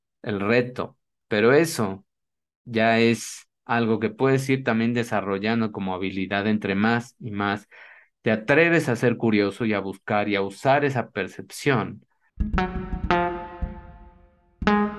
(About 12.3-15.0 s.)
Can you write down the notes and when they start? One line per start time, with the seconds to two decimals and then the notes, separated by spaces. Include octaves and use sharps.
12.40 G#3
12.53 F3
12.58 F#3
12.75 F#3
12.93 F3
13.04 D#3
13.10 F3
13.62 G#3
14.62 F#3
14.67 G#3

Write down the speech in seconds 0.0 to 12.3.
el reto. Pero eso ya es algo que puedes ir también desarrollando como habilidad entre más y más te atreves a ser curioso y a buscar y a usar esa percepción